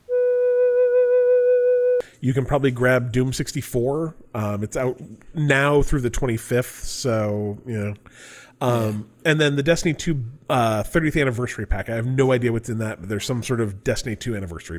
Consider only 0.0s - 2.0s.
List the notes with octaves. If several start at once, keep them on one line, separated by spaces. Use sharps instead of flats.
B4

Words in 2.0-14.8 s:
you can probably grab Doom 64. Um, it's out now through the 25th, so you know. Um, And then the Destiny 2 uh, 30th anniversary pack. I have no idea what's in that, but there's some sort of Destiny 2 anniversary